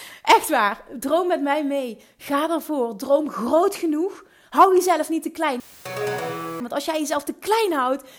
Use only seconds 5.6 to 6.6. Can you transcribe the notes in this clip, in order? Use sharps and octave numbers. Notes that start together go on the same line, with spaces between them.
F#3
G#3
F#3
E3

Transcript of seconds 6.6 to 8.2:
Want als jij jezelf te klein houdt,